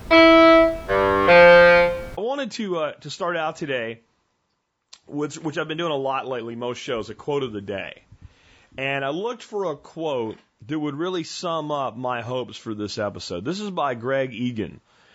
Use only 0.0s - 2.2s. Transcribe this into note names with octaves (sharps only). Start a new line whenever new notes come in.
E4
G2
F3